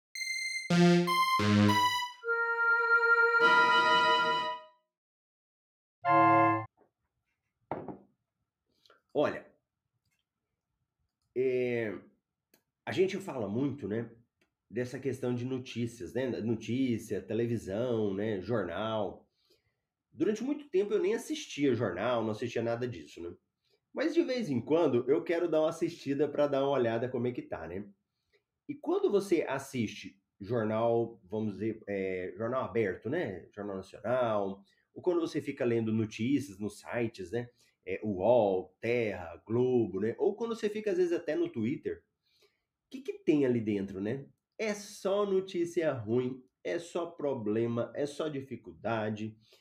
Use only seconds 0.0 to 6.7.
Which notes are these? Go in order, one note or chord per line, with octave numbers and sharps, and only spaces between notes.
C7
F3
C6
G#2
B5
A#4 F6
D#5 B5
A2 D3 C#5 F5 A5 C6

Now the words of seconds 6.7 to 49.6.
Olha, é, a gente fala muito, né? Dessa questão de notícias, né? Notícia, televisão, né? Jornal. Durante muito tempo eu nem assistia jornal, não assistia nada disso, né? Mas de vez em quando eu quero dar uma assistida para dar uma olhada como é que tá, né? E quando você assiste jornal, vamos dizer, é, jornal aberto, né? Jornal Nacional, ou quando você fica lendo notícias nos sites, né? É, UOL, Terra, Globo, né? Ou quando você fica às vezes até no Twitter, que, que tem ali dentro, né? É só notícia ruim, é só problema, é só dificuldade.